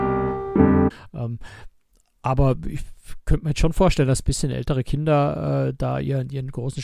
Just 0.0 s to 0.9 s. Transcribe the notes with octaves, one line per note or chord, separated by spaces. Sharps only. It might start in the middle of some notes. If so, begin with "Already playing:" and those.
Already playing: C2 B2 G3 G4
F2 D3 G3